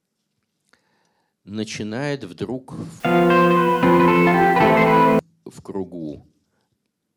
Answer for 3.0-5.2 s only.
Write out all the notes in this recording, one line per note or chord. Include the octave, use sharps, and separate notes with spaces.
F3 B3 F5
C5
C5
B4
F3 C4 B4
B4
A4
F4
G4
B4
E3 A3 C4 A4
C5
B4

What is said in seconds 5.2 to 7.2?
в кругу